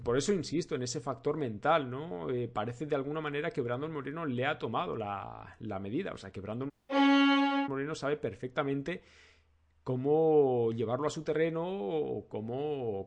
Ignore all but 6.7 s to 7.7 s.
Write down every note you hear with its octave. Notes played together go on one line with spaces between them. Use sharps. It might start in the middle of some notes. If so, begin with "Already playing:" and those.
C#4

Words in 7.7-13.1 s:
Moreno sabe perfectamente cómo llevarlo a su terreno o cómo,